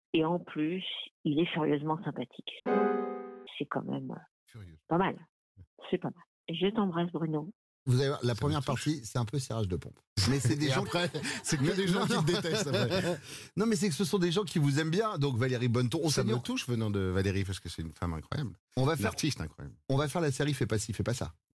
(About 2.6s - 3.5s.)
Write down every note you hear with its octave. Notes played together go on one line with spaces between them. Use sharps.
G3 G#3 B3 G#4 C5 F#5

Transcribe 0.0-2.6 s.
Et en plus, il est furieusement sympathique.